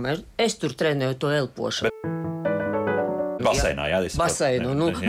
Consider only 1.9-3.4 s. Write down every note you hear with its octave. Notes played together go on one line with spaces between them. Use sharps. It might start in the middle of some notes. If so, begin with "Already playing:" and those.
Already playing: A4
E3
E3
G#2 B4 D5
B4 D5
G#2
A4 C#5
F#3 G#4 B4
D4 F#4
F#3 D4
D4